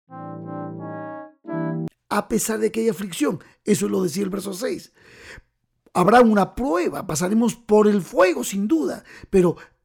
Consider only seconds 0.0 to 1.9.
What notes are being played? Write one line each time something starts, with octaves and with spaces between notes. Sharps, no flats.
A2 E3 G3 C4 D4
C4 D4
C#4 D#4
E3 G3 A#3 D4 E4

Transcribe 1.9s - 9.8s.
a pesar de que hay aflicción. Eso lo decía el verso 6. Habrá una prueba, pasaremos por el fuego sin duda, pero